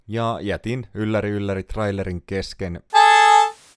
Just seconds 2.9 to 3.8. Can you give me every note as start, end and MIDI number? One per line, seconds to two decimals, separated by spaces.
2.95 3.44 68
2.95 3.44 69
2.95 3.44 81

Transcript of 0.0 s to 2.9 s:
Ja jätin ylläri ylläri trailerin kesken,